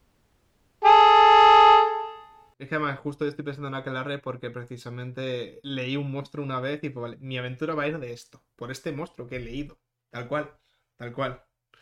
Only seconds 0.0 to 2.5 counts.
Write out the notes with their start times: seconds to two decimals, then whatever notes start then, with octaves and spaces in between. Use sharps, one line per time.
0.85 G#4 A4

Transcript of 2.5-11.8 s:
Es que además justo estoy pensando en Aquelarre porque precisamente leí un monstruo una vez y pues vale, mi aventura va a ir de esto, por este monstruo que he leído, tal cual, tal cual.